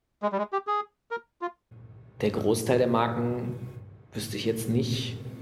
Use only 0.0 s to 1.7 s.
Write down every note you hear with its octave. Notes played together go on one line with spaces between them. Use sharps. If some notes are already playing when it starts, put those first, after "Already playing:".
G#3
G3
G#3
G4
G#4
A#4
F4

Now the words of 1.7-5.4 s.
der Großteil der Marken wüsste ich jetzt nicht,